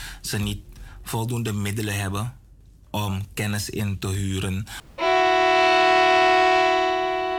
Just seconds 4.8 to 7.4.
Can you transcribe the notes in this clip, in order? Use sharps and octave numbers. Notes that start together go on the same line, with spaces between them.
E4 F#4